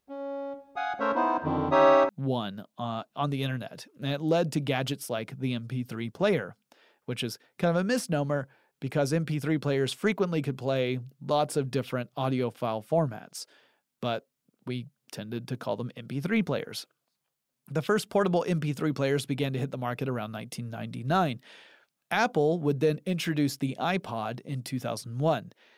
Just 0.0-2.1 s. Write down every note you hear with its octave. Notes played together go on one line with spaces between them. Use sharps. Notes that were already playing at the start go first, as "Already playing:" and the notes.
C#4
F5 F#5 G#5 D#6
A3 C#4 A#4 C5 C#5 E5
B3 D#4 E4 C5
F2 D3 D#3
C#4 D#4 G4 C#5 E5 D#6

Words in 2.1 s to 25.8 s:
one uh, on the internet, and it led to gadgets like the MP3 player, which is kind of a misnomer because MP3 players frequently could play lots of different audio file formats, but we tended to call them MP3 players. The first portable MP3 players began to hit the market around 1999. Apple would then introduce the iPod in 2001.